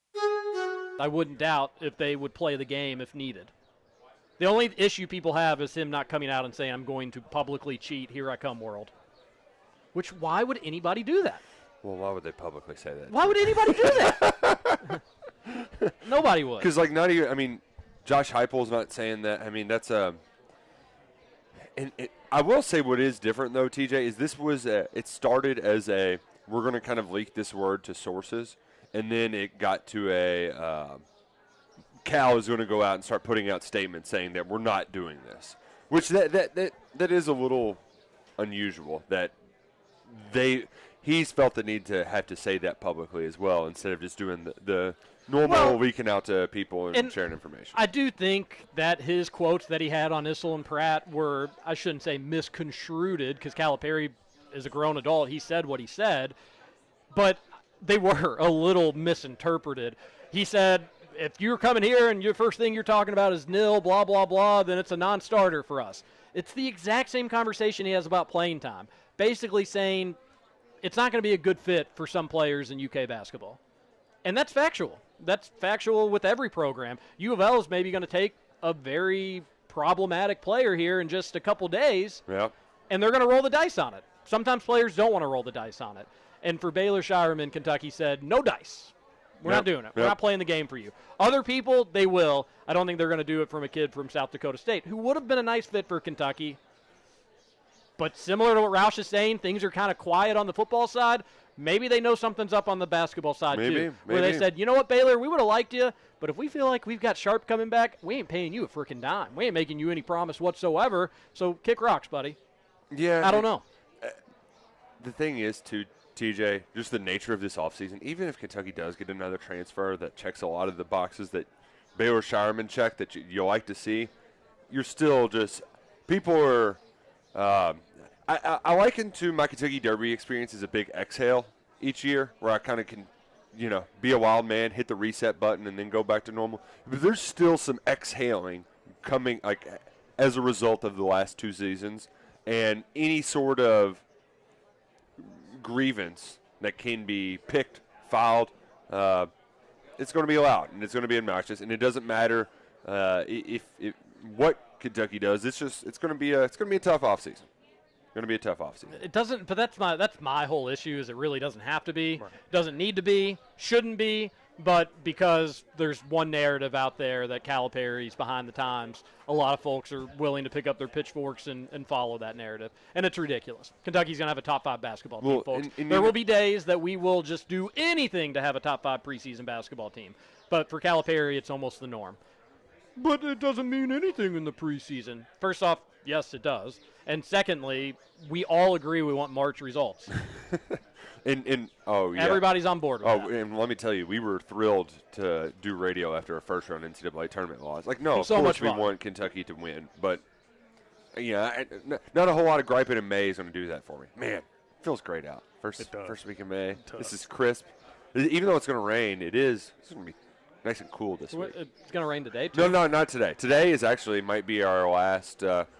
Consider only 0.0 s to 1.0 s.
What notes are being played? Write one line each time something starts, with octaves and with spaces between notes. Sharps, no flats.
G#4
F#4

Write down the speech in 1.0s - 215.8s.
I wouldn't doubt if they would play the game if needed. The only issue people have is him not coming out and saying, I'm going to publicly cheat, here I come, world. Which, why would anybody do that? Well, why would they publicly say that? Why would anybody do that? Nobody would. Because like not even. I mean, Josh Heupel's not saying that. I mean, that's a. And it, I will say what is different though, TJ, is this was a, it started as a we're going to kind of leak this word to sources, and then it got to a uh, Cal is going to go out and start putting out statements saying that we're not doing this, which that that that, that is a little unusual that they he's felt the need to have to say that publicly as well instead of just doing the, the normal Well, leaking out to people and, and sharing information. I do think that his quotes that he had on Issel and Pratt were, I shouldn't say misconstrued, because Calipari is a grown adult. He said what he said, but they were a little misinterpreted. He said, if you're coming here and your first thing you're talking about is nil, blah, blah, blah, then it's a non starter for us. It's the exact same conversation he has about playing time. Basically saying it's not going to be a good fit for some players in UK basketball. And that's factual. That's factual with every program. U of L is maybe going to take a very problematic player here in just a couple days, yeah. and they're going to roll the dice on it. Sometimes players don't want to roll the dice on it. And for Baylor Scheierman, Kentucky said, no dice. We're Yep. not doing it. We're not playing the game for you. Other people, they will. I don't think they're going to do it from a kid from South Dakota State who would have been a nice fit for Kentucky. But similar to what Roush is saying, things are kind of quiet on the football side. Maybe they know something's up on the basketball side Maybe, too. Where they said, you know what, Baylor, we would have liked you, but if we feel like we've got Sharpe coming back, we ain't paying you a freaking dime. We ain't making you any promise whatsoever. So kick rocks, buddy. Yeah, I don't know. the thing is, to TJ, just the nature of this offseason, even if Kentucky does get another transfer that checks a lot of the boxes that Baylor Scheierman checked that you, you like to see, you're still just people are. Um, I, I, liken to my Kentucky Derby experience as a big exhale each year, where I kind of can, you know, be a wild man, hit the reset button, and then go back to normal. But there's still some exhaling coming, like as a result of the last two seasons, and any sort of grievance that can be picked, filed, uh, it's going to be allowed and it's going to be obnoxious. And it doesn't matter uh, if, if what Kentucky does. It's just it's going to be a it's going to be a tough offseason. Going to be a tough offseason. It doesn't, but that's my that's my whole issue. Is it really doesn't have to be, doesn't need to be, shouldn't be, but because there's one narrative out there that Calipari's behind the times, a lot of folks are willing to pick up their pitchforks and, and follow that narrative, and it's ridiculous. Kentucky's gonna have a top five basketball team, folks. and- and there will be days that we will just do anything to have a top five preseason basketball team, but for Calipari, it's almost the norm. But it doesn't mean anything in the preseason. First off, yes, it does. And secondly, we all agree we want March results. And, and oh yeah, Everybody's on board with oh, and let me tell you, we were thrilled to do radio after a first round NCAA tournament loss. Like, no, of So course much we fun. want Kentucky to win, but yeah, I, n- not a whole lot of griping in May is going to do that for me. Man, feels great out. First It does. first week in May. does. This is crisp. Even though it's going to rain, it is. It's going to be nice and cool this week. It's going to rain today, too. No, no, not today. Today is actually might be our last uh,